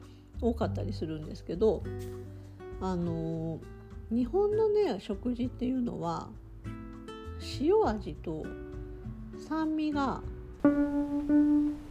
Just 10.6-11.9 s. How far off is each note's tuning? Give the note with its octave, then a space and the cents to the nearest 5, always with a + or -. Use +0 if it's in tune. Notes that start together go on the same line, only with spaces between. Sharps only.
D4 -35
D4 +10